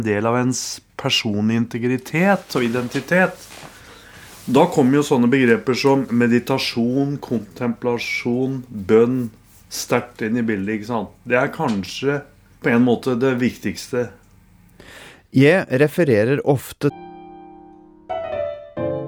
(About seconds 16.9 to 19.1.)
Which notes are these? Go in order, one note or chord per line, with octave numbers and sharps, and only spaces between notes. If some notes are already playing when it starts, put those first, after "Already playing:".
Already playing: G#2 F3 G5
E5 F#5
D#5
D5 E5
C#3 E3 A3 C4 C5 D5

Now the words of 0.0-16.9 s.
del av ens personlige integritet og identitet. Da kommer jo sånne begreper som meditasjon, kontemplasjon, bønn sterkt inn i bildet. ikke sant? Det er kanskje på en måte det viktigste. Jeg refererer ofte